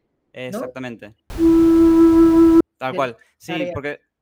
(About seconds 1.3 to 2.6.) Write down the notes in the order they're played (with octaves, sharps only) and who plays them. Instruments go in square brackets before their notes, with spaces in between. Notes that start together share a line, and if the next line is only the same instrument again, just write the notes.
[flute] E4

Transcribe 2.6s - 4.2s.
tal cual. Sí, porque